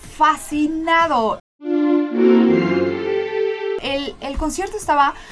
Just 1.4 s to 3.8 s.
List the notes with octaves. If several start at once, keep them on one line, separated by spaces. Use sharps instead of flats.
D4 F4
A#3 C4 E4 F#4 A4 A#4
F#2 E3 F4 C5 F6 C7
G4 A4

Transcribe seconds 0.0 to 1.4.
fascinado.